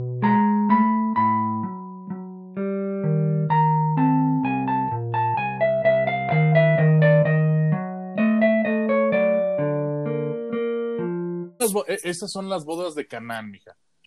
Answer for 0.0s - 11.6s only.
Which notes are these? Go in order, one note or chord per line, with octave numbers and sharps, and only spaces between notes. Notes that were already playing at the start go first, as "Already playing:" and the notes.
Already playing: B2
G#3 A#5
A3 B5
A2 B5
F#3
F#3
G3
D#3
D#3 A#5
C4 A5
C2 G#5
A5
A#2
A5
C2 G#5
E5
C2 E5
F5
D#3 F5
E5
D#3 D#5
D5
D#3 D#5
F#3
A3 D#5
E5
A3 D#5
C#5
F#3 D5
D3
A#3
A#3
F3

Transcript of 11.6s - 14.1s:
las, bo- eh, esas son las bodas de Canaán, mija.